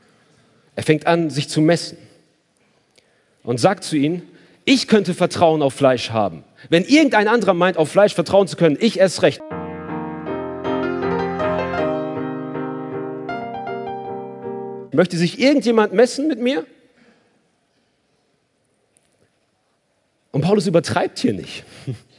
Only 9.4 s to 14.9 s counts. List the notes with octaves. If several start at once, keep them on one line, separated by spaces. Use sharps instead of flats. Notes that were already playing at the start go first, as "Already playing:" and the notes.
Already playing: D#4
F2 D#3 A#3
F2 D#3 A#3
F2 C3 F3 C4 D#4
F2 C3 F3 C4 D#4
F4
F2 C3 F3 C4 G4
A#4
G4
F2 C3 F3 C4 D#5
C5
F5
C3 D#3 C4 D#5
C3 D#3 C4
C3 D#3 C4
C3 D#3 C4
C3 G3 A#3 F5
F5
G5
C3 G3 A#3 F5
G5
C3 G3 A#3 G5
C3 G3 A#3